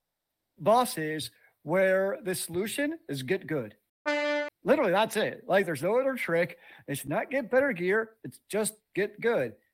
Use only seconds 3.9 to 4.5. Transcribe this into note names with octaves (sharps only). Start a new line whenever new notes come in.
D4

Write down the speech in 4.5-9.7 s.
Literally that's it. Like there's no other trick. It's not get better gear. It's just get good.